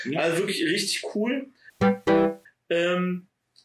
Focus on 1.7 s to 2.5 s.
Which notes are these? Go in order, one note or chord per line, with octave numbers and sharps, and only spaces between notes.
G3 B3
E3 G3